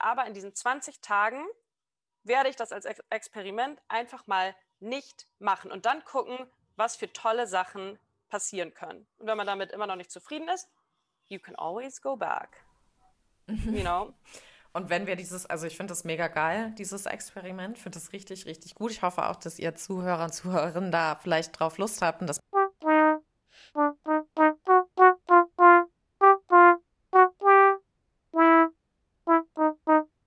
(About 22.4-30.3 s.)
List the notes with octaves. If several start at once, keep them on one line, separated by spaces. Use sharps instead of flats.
G4
D#4
D4
D#4
D#4
F#4
F#4
F4
F4
G4
F4
F#4
G4
E4
E4
D#4
D#4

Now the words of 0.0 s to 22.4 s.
Aber in diesen 20 Tagen werde ich das als Experiment einfach mal nicht machen und dann gucken, was für tolle Sachen passieren können. Und wenn man damit immer noch nicht zufrieden ist, you can always go back. You know? Und wenn wir dieses, also ich finde das mega geil, dieses Experiment, finde das richtig, richtig gut. Ich hoffe auch, dass ihr Zuhörer und Zuhörerinnen da vielleicht drauf Lust habt und das